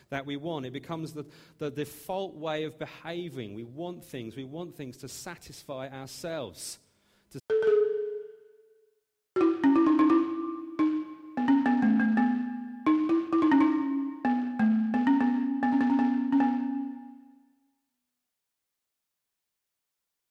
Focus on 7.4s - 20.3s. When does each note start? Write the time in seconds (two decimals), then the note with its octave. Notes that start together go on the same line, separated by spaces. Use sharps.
7.50 A4
7.62 A4
7.67 G#4
9.36 F#4
9.41 E4
9.64 C#4
9.76 E4
9.87 D#4
9.99 D#4
10.10 E4
10.79 D#4
11.37 B3
11.48 C#4
11.66 B3
11.82 A3
12.00 A3
12.17 B3
12.86 D#4
13.09 E4
13.33 E4
13.42 D#4
13.52 C#4
13.61 D#4
14.25 B3
14.59 A3
14.94 B3
15.07 C#4
15.20 B3
15.63 B3
15.72 C#4
15.81 B3
15.90 C#4
15.99 B3
16.32 C#4
16.40 B3